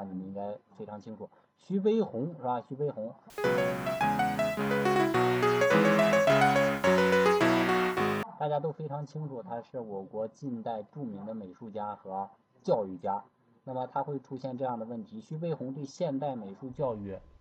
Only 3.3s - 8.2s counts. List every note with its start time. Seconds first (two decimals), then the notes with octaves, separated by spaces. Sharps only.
3.38 G#4
3.44 C#2 B2 F#3 B4
3.58 C#5
3.86 E5
4.00 E2 C#3 G#3 G#5
4.19 F#5
4.39 E5
4.57 C#2 C#3 G#3
4.71 B4
4.85 F#4
4.96 F#4
5.00 E4
5.14 B1 B2 F#3 F#4
5.43 G#4
5.61 C#5
5.70 G#1 G#2 E3 G#3 B4
5.85 C#5
5.99 E5
6.13 C#5
6.27 C#2 C#3 G#3 E5
6.41 F#5
6.56 C#5
6.84 F#2 F#3 C#5
6.98 B4
7.12 B4
7.26 G#4
7.40 B1 B2 F#3 E4
7.69 F#4
7.97 G#1 G#3 F#4